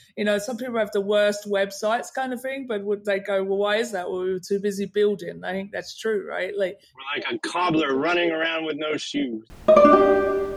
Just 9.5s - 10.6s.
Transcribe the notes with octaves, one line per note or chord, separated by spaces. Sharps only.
D#5
D5
D4
G4